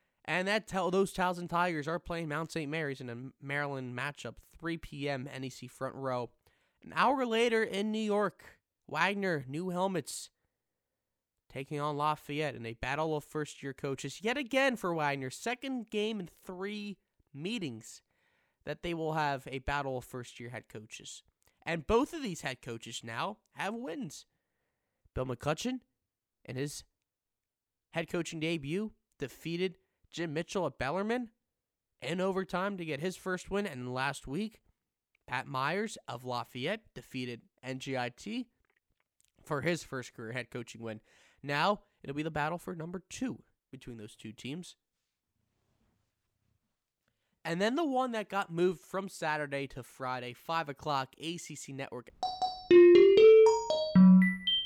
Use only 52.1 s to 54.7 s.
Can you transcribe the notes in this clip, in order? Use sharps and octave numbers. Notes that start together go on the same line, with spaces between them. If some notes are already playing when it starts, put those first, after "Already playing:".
F#5
F#5
F4
G4
A4
A#5
D#5
F#3
B6
G7